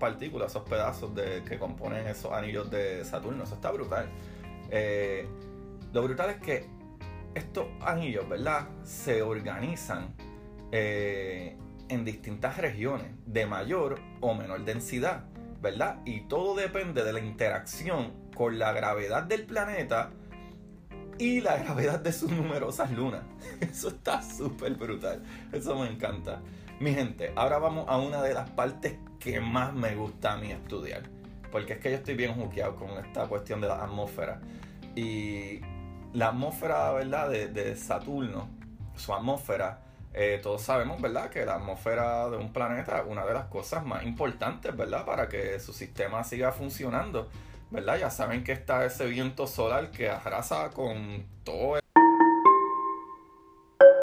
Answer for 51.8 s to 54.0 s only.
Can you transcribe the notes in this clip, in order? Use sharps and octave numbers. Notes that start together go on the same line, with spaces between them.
E4
E4
G4
C#5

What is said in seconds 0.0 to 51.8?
partículas, esos pedazos de, que componen esos anillos de Saturno, eso está brutal. Eh, lo brutal es que estos anillos, ¿verdad? Se organizan eh, en distintas regiones de mayor o menor densidad. ¿Verdad? Y todo depende de la interacción con la gravedad del planeta y la gravedad de sus numerosas lunas. Eso está súper brutal. Eso me encanta. Mi gente, ahora vamos a una de las partes que más me gusta a mí estudiar. Porque es que yo estoy bien juqueado con esta cuestión de la atmósfera. Y la atmósfera, ¿verdad? De, de Saturno, su atmósfera, eh, todos sabemos, ¿verdad?, que la atmósfera de un planeta es una de las cosas más importantes, ¿verdad?, para que su sistema siga funcionando, ¿verdad? Ya saben que está ese viento solar que arrasa con toda